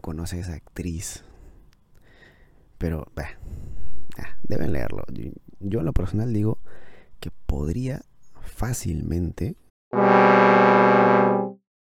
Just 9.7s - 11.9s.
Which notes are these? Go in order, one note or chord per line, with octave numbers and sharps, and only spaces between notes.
B2 G3 C4 G#4